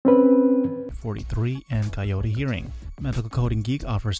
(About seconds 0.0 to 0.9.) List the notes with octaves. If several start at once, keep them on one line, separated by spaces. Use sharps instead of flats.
C4 C#4 B4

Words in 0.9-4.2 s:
43 and Coyote Hearing. Medical Coding Geek offers